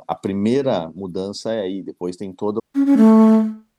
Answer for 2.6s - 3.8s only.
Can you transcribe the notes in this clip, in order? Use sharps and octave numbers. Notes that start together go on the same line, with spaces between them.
C#4
C#4
A3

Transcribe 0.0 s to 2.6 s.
a primeira mudança é aí, depois tem toda